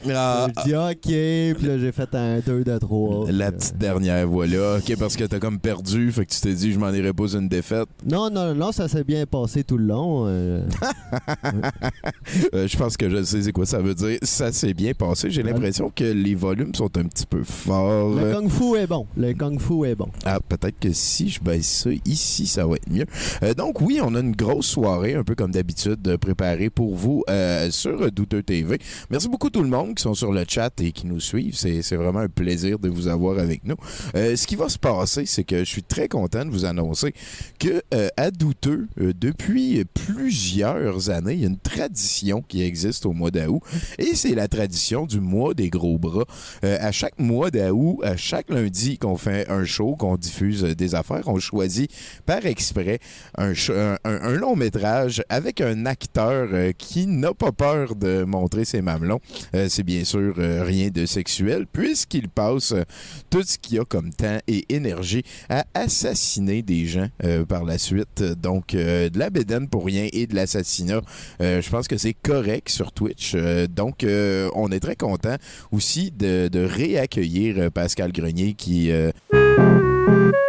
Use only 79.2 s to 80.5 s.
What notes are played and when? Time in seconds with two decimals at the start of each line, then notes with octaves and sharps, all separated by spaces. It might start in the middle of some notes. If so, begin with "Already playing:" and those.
79.32 C2 G#4
79.57 C3 F3 G#3 G4
79.82 C2 F#4
80.07 C3 F3 G#3 G4
80.33 C#5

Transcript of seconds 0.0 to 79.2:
Ah, J'ai dit, ok, puis là, j'ai fait un 2 de 3. La petite dernière, voilà. OK, parce que t'as comme perdu, fait que tu t'es dit, je m'en irai pas une défaite. Non, non, non, ça s'est bien passé tout le long. euh. Euh, je pense que je sais c'est quoi ça veut dire. Ça s'est bien passé. J'ai l'impression que les volumes sont un petit peu forts. Le kung fu est bon. Le kung fu est bon. Ah, peut-être que si je baisse ça ici, ça va être mieux. Euh, donc oui, on a une grosse soirée, un peu comme d'habitude, préparée pour vous euh, sur Douteux TV. Merci beaucoup tout le monde qui sont sur le chat et qui nous suivent. C'est vraiment un plaisir de vous avoir avec nous. Euh, ce qui va se passer, c'est que je suis très content de vous annoncer que euh, à Douteux, euh, depuis plusieurs années, il y a une tradition qui existe au mois d'août et c'est la tradition du mois des gros bras. À chaque mois d'août, à chaque lundi qu'on fait un show, qu'on diffuse des affaires, on choisit par exprès un, un- long métrage avec un acteur qui n'a pas peur de montrer ses mamelons. Euh, c'est bien sûr euh, rien de sexuel puisqu'il passe euh, tout ce qu'il a comme temps et énergie à assassiner des gens euh, par la suite. Donc, de la bédaine pour rien et de l'assassinat, je pense que c'est correct sur Twitch. Donc, on est très content aussi de, réaccueillir Pascal Grenier qui